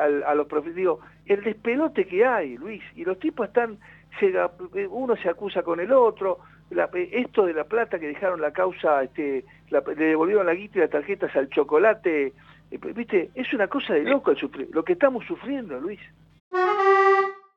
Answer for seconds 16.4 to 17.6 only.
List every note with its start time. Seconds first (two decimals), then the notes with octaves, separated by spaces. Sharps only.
16.54 F#4
16.65 G#4
16.77 G4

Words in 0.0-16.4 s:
a los profes. Digo, el despelote que hay, Luis, y los tipos están, se- uno se acusa con el otro, la- esto de la plata que dejaron la causa, este, la- le devolvieron la guita y las tarjetas al chocolate, eh, viste, es una cosa de loco el sufrir- lo que estamos sufriendo, Luis.